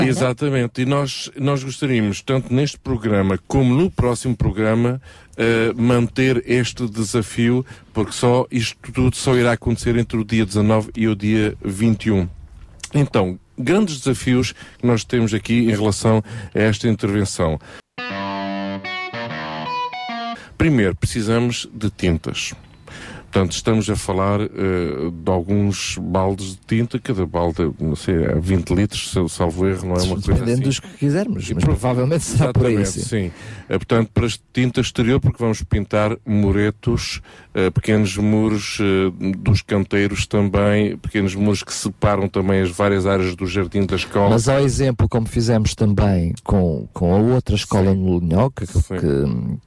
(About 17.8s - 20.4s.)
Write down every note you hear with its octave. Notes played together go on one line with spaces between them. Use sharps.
B3
G2
F#4
A#2
D#2
B4
F#5
A#3